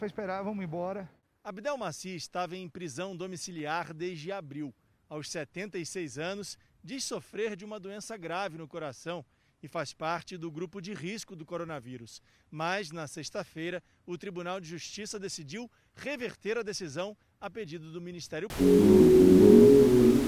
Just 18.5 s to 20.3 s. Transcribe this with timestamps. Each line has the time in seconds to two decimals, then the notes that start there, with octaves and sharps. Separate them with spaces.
18.58 F#2 G#4
18.79 G#2 F#4
18.99 E2 F#4
19.13 E2 E4
19.19 F#2
19.26 F#4
19.30 F#2
19.39 G#2 G#4
19.50 A#2
19.60 B2 G#4
19.69 C#3
19.80 B2 F#4
20.00 A#2 D#4
20.11 C#3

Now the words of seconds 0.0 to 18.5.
para esperar, vamos embora. Abdel Maci estava em prisão domiciliar desde abril. Aos 76 anos, diz sofrer de uma doença grave no coração e faz parte do grupo de risco do coronavírus. Mas, na sexta-feira, o Tribunal de Justiça decidiu reverter a decisão a pedido do Ministério